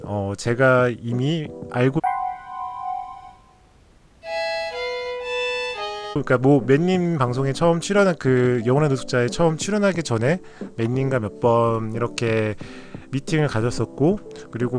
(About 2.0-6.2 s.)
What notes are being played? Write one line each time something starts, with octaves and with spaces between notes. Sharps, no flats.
F#5 G5 B5 C6
E5 G#5
B4 F5
B4 A5
G#4 D#5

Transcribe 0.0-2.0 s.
어 제가 이미 알고